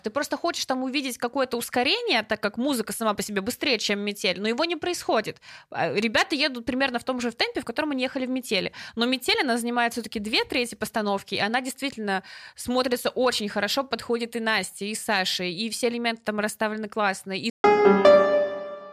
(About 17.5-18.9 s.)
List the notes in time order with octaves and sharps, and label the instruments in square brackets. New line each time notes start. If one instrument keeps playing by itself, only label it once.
[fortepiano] G#4
G3
D5